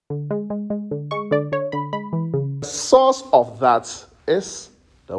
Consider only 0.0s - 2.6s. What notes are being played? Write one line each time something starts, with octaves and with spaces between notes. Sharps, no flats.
D3
G#3
G#3
G#3
D3
G#3 C#6
D3 D5
D3 C#5
D3 B5
G#3 B5
E3
C#3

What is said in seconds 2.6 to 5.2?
source of that is the